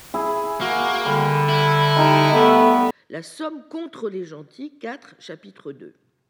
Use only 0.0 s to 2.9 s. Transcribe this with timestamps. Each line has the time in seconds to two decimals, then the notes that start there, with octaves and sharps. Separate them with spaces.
0.14 E4 G#4 G#5
0.61 A#3 F#4
1.06 D3 G3
1.49 E4
1.97 G3 D#4 G4 B5
2.33 A3 B3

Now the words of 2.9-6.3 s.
la somme contre les gentils, 4, chapitre 2.